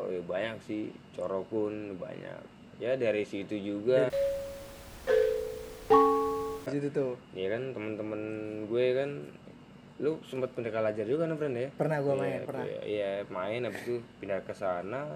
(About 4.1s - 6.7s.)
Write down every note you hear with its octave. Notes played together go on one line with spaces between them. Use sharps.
C#5
A4 B4 C5
C#4 A4 G5 G#5 C#6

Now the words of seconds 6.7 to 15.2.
Dari situ tuh. Ya kan teman-teman gue kan lu sempat pindah ke Lajar juga kan friend ya? Pernah gua Iya, main, pernah. iya, main habis itu pindah ke sana